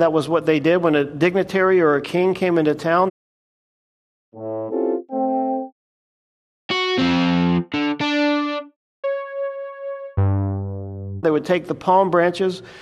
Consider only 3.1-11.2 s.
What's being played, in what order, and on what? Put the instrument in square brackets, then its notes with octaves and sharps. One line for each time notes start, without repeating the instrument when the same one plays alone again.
[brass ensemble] A2
C4 C#4 E4 F4 G4 A4
A3 C4 G5
[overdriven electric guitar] F#4
F3 C4
D3
D4
[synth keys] C#5
G2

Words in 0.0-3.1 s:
That was what they did when a dignitary or a king came into town.